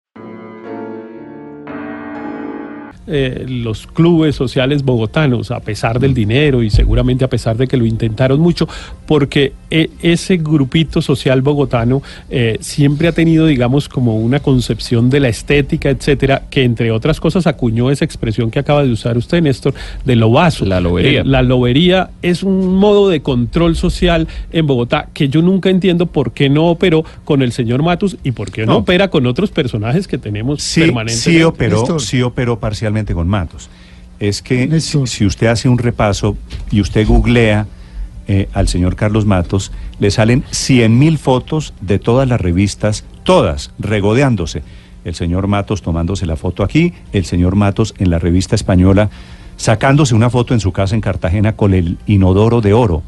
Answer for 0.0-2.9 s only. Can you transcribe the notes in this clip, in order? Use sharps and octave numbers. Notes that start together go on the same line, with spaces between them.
B1 A2 F4
A2 A3 A#3 C#4
D2
G1 D#2 D4
A1 D#2 A2 G#5